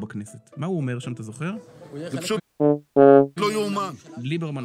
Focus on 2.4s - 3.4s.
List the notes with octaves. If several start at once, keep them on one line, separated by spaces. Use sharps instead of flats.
D3
C#3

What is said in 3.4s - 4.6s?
לא יאומן. ליברמן